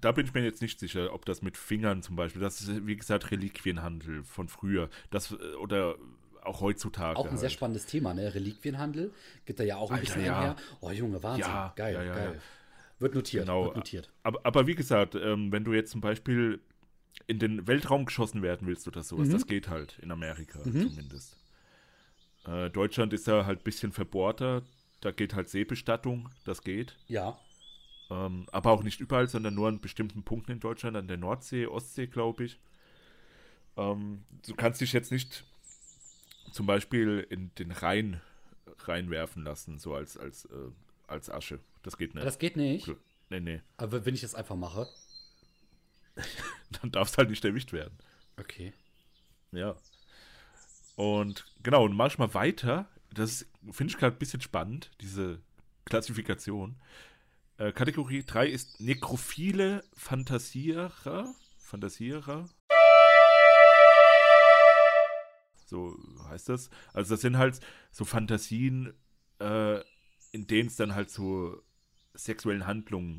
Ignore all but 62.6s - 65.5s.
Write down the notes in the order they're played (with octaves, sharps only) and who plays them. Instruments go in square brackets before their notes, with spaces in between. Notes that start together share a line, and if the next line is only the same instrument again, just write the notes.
[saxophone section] D5 E5